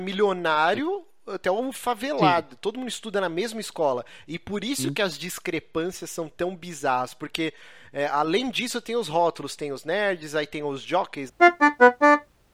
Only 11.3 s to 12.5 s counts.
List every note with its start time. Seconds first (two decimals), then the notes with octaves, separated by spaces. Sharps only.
11.41 F4 F5
11.61 D4 D5
11.81 B3 B4
12.02 D4 D5